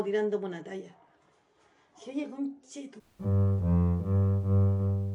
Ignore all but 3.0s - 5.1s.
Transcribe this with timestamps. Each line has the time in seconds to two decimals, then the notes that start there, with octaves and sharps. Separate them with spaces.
3.21 G2
3.63 F2
4.04 G2
4.46 G2